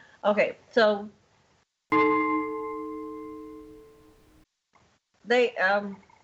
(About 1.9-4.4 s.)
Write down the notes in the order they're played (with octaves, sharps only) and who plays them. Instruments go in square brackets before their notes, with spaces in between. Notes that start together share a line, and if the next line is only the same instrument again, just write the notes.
[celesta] D#4 A4 C6 C7